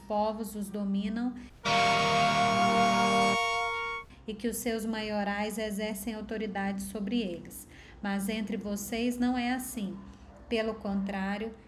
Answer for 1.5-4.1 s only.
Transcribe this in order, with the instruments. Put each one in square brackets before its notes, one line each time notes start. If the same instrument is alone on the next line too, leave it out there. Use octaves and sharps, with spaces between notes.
[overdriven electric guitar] G3 A#3 [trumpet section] A#4 C#6 [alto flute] F5